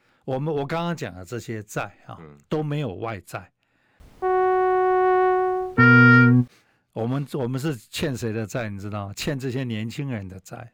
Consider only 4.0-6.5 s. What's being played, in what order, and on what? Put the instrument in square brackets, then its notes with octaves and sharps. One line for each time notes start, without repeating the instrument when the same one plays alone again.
[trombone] F#4
[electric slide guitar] B2 [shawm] A#4